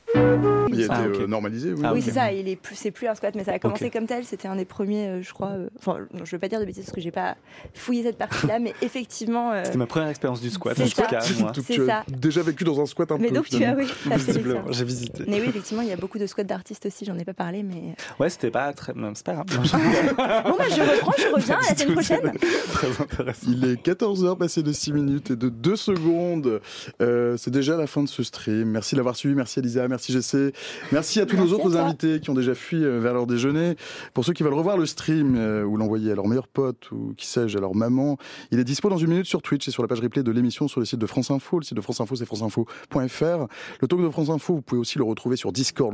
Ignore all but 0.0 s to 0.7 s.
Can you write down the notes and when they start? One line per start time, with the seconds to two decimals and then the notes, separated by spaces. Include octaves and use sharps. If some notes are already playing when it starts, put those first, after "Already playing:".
0.08 A#4
0.14 C#2 B2 F#3 A3 D4 B4
0.43 G#4